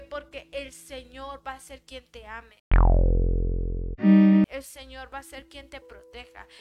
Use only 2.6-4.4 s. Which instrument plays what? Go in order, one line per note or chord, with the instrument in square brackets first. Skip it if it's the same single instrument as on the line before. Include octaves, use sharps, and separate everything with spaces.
[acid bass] F1
[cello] G3 D#4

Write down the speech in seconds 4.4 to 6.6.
El Señor va a ser quien te proteja.